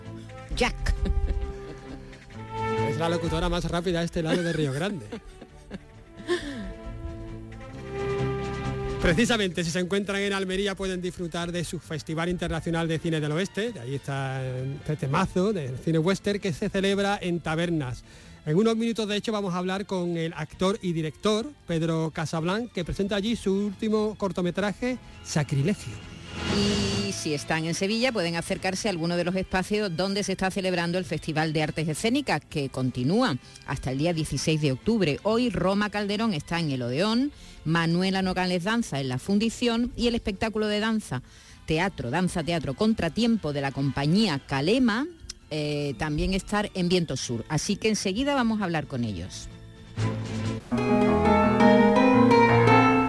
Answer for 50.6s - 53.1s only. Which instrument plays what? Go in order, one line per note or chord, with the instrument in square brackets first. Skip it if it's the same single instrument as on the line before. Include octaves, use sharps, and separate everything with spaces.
[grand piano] B2
[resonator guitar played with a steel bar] G#4
[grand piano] G#3
[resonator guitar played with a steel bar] G#4
[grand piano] E2
[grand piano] G#3 [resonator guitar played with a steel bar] A4
[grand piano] B2
[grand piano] G#3 [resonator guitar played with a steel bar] A#4
[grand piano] G#3
[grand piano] C4 [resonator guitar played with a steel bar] B4
[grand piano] A#2
[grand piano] A#2 [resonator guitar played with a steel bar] A#4
[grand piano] A#1
[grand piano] C4 [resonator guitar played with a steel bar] A4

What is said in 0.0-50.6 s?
Jack. Es la locutora más rápida a este lado de Río Grande. Precisamente, si se encuentran en Almería pueden disfrutar de su Festival Internacional de Cine del Oeste, ahí está este mazo del cine western que se celebra en tabernas. En unos minutos, de hecho, vamos a hablar con el actor y director Pedro Casablanc, que presenta allí su último cortometraje, Sacrilegio. Y si están en Sevilla pueden acercarse a alguno de los espacios donde se está celebrando el Festival de Artes Escénicas, que continúa hasta el día 16 de octubre. Hoy Roma Calderón está en el Odeón Manuela Nogales Danza en la Fundición y el espectáculo de danza, teatro, danza, teatro, contratiempo de la compañía Calema, eh, también estar en Viento Sur. Así que enseguida vamos a hablar con ellos.